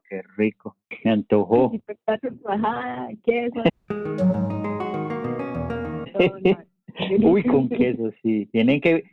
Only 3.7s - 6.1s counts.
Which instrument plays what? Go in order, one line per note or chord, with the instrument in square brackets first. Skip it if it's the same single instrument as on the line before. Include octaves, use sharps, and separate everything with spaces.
[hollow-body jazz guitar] G#3
D#3
[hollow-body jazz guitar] G#2 [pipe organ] F#3
[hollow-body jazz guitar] G#2
D#4
G#3
F#4
D#3
A#3
B2
C#4
E2
A#3
D#3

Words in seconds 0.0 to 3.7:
qué rico. Me antojó. Cuajada, queso,